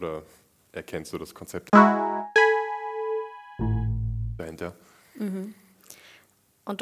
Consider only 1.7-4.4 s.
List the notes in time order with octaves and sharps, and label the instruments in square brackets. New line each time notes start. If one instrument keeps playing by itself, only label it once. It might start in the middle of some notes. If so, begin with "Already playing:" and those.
[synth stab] G#3 E4 F#4 [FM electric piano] G#5 A#5
[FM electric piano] A4 [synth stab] G#5 B5
[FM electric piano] G#1 A2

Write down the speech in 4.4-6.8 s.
dahinter. Und